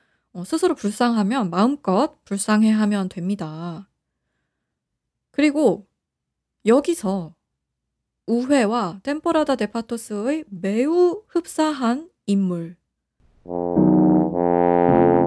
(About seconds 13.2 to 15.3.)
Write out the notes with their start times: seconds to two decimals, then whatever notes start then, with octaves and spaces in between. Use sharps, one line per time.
13.48 F2
13.76 E2 D#3 F#3 B3 D#4
14.32 F2
14.88 C#3 F3 A3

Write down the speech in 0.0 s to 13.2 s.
어, 스스로 불쌍하면 마음껏 불쌍해 하면 됩니다. 그리고 여기서 우회와 템포라다 데파토스의 매우 흡사한 인물.